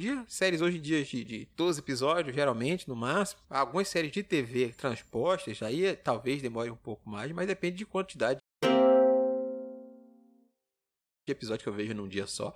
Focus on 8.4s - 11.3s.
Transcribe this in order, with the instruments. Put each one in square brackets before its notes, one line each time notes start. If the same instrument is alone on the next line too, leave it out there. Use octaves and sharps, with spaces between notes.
[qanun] A#3 C4 G4 E5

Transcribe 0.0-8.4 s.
dia. Séries hoje em dia de, de 12 episódios, geralmente, no máximo. Algumas séries de TV transpostas, aí talvez demore um pouco mais, mas depende de quantidade